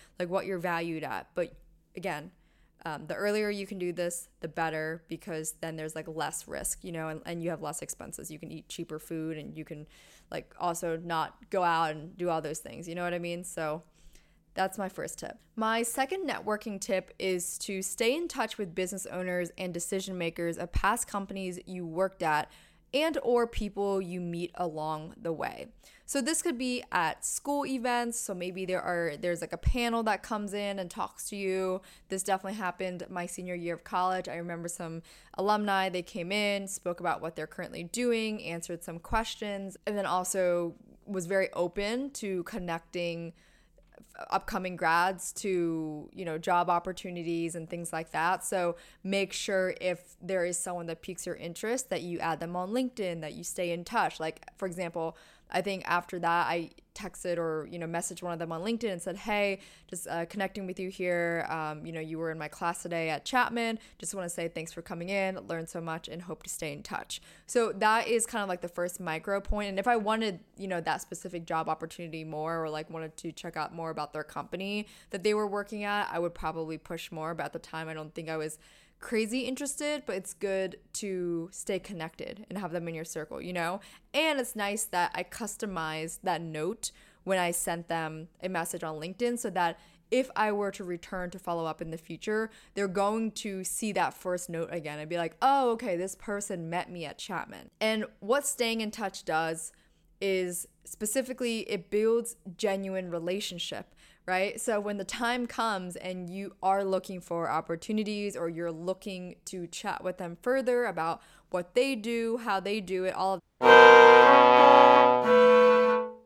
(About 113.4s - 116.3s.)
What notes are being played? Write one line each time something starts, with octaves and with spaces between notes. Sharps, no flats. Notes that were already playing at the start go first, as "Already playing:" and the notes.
B2 A#4 C5
C#4
C#4
A3 B4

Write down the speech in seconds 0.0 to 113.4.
like what you're valued at. But again um, the earlier you can do this the better because then there's like less risk you know and, and you have less expenses. You can eat cheaper food and you can like also not go out and do all those things you know what i mean? So that's my first tip. My second networking tip is to stay in touch with business owners and decision makers of past companies you worked at and or people you meet along the way. So this could be at school events, so maybe there are there's like a panel that comes in and talks to you. This definitely happened my senior year of college. I remember some alumni, they came in, spoke about what they're currently doing, answered some questions, and then also was very open to connecting upcoming grads to you know job opportunities and things like that. So make sure if there is someone that piques your interest that you add them on linkedin that you stay in touch. Like for example I think after that, I texted or you know messaged one of them on LinkedIn and said, "Hey, just uh, connecting with you here. Um, you know, you were in my class today at Chapman. Just want to say thanks for coming in. Learned so much and hope to stay in touch." So that is kind of like the first micro point. And if I wanted you know that specific job opportunity more or like wanted to check out more about their company that they were working at, I would probably push more. But at the time, I don't think I was crazy interested, but it's good to stay connected and have them in your circle, you know? And it's nice that I customized that note when I sent them a message on LinkedIn so that if I were to return to follow up in the future, they're going to see that first note again and be like, oh, okay, this person met me at Chapman. And what staying in touch does is specifically it builds genuine relationship right so when the time comes and you are looking for opportunities or you're looking to chat with them further about what they do how they do it all of